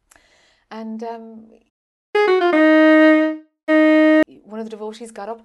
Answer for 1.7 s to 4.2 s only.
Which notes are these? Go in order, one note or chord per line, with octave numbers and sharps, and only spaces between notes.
G#4
F#4
F4
D#4
D#4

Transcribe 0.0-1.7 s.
And um,